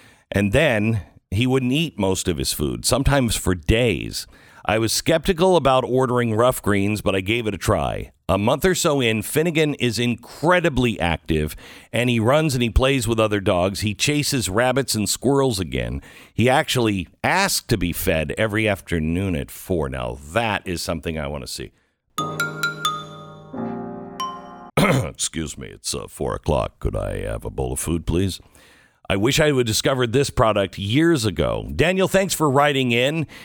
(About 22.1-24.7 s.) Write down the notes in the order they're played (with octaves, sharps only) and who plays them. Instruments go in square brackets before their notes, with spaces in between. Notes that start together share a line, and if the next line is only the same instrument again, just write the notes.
[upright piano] G1 G2 D#3 G#3 [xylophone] D#6
[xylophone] F6
F6
D#6
[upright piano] A#1 A#2 G3 C4
[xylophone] C6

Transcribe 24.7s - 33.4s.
Excuse me, it's uh, four o'clock. Could I have a bowl of food, please? I wish I would have discovered this product years ago. Daniel, thanks for writing in.